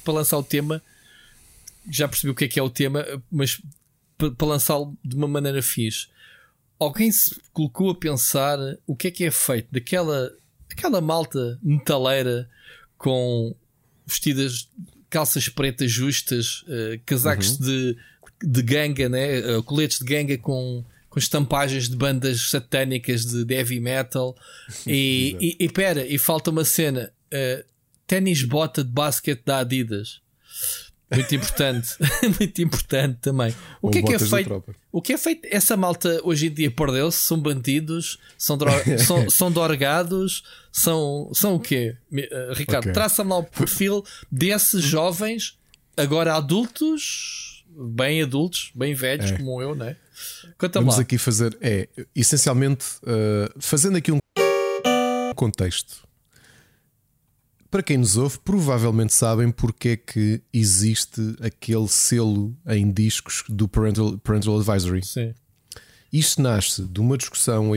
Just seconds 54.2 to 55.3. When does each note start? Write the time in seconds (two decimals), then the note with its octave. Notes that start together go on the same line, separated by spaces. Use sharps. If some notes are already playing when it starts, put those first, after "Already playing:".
54.37 G4 A#4 C#5
54.85 B3 D5